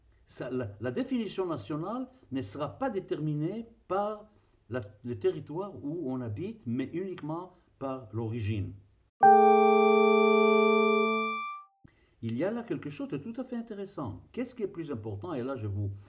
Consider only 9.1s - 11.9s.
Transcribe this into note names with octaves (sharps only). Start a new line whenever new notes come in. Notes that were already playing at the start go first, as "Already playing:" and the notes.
A3 G#4 G5 D6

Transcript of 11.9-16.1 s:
il y a là quelque chose de tout à fait intéressant. Qu'est-ce qui est plus important? Et là, je vous